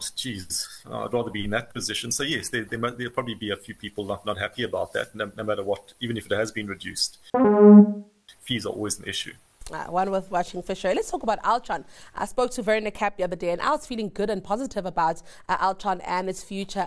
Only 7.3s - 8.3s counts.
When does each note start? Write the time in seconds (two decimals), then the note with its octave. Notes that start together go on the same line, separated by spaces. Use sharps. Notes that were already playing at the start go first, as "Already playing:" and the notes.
7.34 B3
7.39 C4
7.44 G#3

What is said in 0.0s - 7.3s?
Jeez, I'd rather be in that position. So yes, there, there will probably be a few people not, not happy about that, no, no matter what, even if it has been reduced.